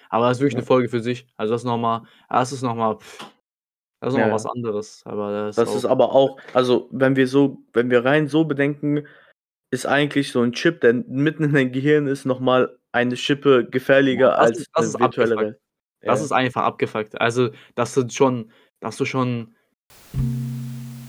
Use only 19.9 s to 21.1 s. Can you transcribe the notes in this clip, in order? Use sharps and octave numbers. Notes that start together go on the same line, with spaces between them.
C3 A#3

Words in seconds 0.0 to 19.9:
Aber das ist wirklich Ja. Folge für sich. Also, das ist noch mal das ist noch mal das ist noch Ja, was ja. anderes, aber das Das ist aber auch also, wenn wir so wenn wir rein so bedenken, ist eigentlich so 'n Chip, der mitten in dein Gehirn ist, noch mal eine Schippe Ja, gefährlicher das ist als das 'ne ist virtuelle abgefuckt. Welt. Das Ja. ist einfach abgefuckt. Also, dass du schon dass du schon